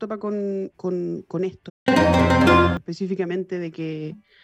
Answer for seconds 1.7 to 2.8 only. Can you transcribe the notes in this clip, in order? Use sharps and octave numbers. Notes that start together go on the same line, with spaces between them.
C4
F2 D#4
C4
C3
C4
F2
F4